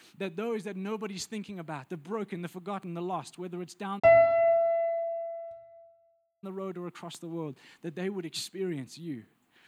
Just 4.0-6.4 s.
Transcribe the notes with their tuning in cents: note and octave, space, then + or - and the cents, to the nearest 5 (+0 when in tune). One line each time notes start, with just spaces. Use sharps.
E5 +25